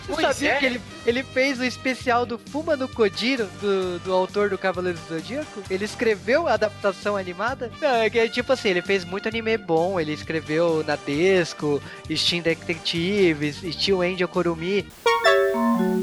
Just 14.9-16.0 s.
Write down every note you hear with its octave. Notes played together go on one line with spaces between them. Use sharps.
A#4 C#6
G4 C#5 E5 A6
A#3 C6
F#3 A3 F#4